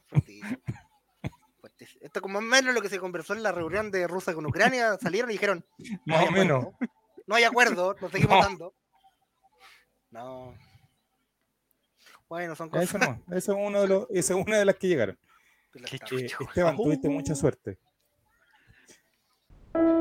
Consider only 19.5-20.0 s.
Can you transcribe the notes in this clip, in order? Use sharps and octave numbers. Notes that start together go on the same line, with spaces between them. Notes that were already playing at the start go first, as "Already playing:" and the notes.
E4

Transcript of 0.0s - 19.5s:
fuertísimos. Esto como más o menos lo que se conversó en la reunión de Rusia con Ucrania, salieron y dijeron, no hay Más o menos. acuerdo, no hay acuerdo, nos seguimos No. dando. No. Bueno, son cosas. Eso no, eso es, uno de los, esa es una de las que llegaron. que- Esteban, tuviste mucha suerte.